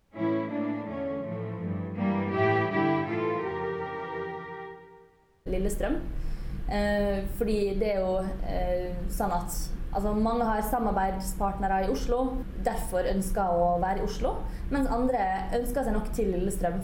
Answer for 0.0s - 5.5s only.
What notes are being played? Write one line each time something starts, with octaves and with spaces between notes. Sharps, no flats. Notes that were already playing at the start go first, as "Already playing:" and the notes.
A2 E3 C#4 E4
A2 E3 A#3 D4
E2 D3 A3 C#4
A2 E3 F3 A3
G2 E3
G2 E3 G3 A#3
A2 E3 E4 G4
G2 D3 E4 G4
A2 E3 F4 A4
F2 C#3 E3 G4 A#4
F2 C#3 E3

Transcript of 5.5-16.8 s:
Lillestrøm. Eh, Fordi det er jo sånn at altså mange har samarbeidspartnere i Oslo, derfor ønsker å være i Oslo. Mens andre ønsker seg nok til Lillestrøm